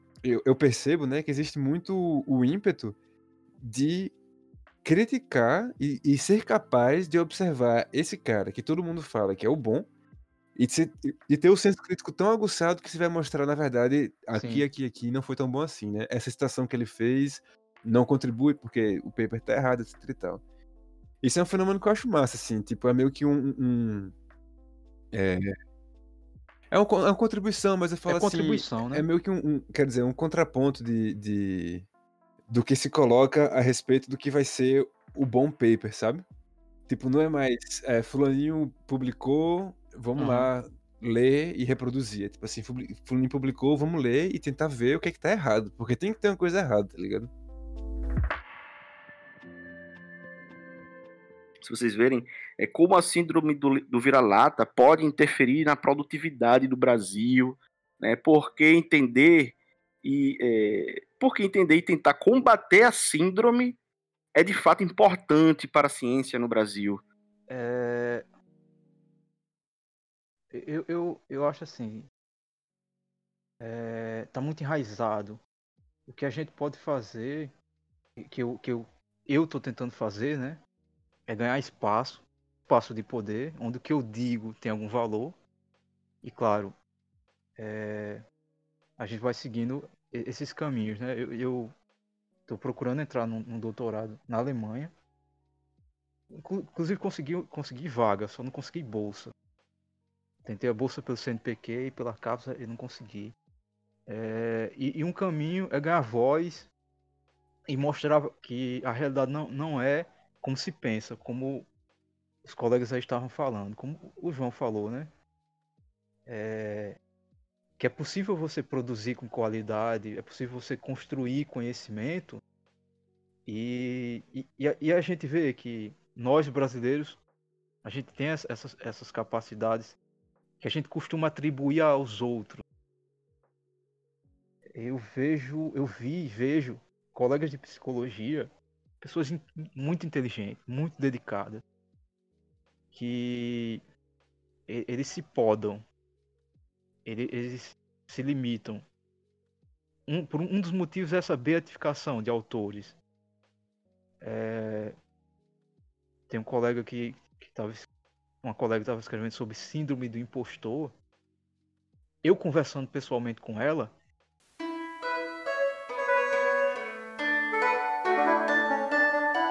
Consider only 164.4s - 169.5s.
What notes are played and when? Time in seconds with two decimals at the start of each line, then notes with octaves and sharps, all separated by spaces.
164.60 E4
165.02 B4 E5
165.46 C#5 E5
165.89 B3
165.98 C#5
166.08 B4
166.16 C#5
166.33 B3
166.76 A3
167.19 D4
167.53 A4
167.62 B4 F#5
168.05 A3 F#4
168.17 D4
168.26 E4
168.48 D4 A5
168.70 C#4
168.91 D4 A5
169.13 D4
169.34 E4 F#5